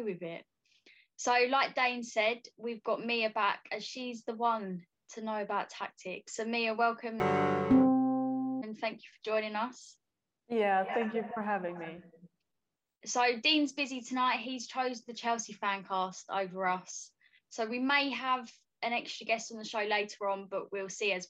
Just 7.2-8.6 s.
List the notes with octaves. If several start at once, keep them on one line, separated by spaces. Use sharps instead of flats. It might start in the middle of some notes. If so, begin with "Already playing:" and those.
Already playing: G2 D3 F#3
C4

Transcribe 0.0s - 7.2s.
with it. So, like Dane said, we've got Mia back as she's the one to know about tactics. So, Mia, welcome